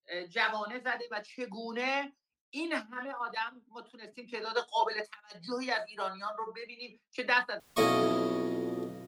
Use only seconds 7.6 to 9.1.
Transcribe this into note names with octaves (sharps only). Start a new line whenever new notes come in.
B1 F2 C#4 E4 D#5 C#6